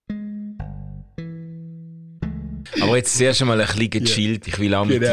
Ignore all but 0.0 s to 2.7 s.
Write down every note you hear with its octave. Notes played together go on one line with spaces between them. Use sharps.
G#3
G1
E3
C#2 E3 G#3 A3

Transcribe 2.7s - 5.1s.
Aber jetzt zuerst einmal ein bisschen gechillt. Ich will auch mit Genau.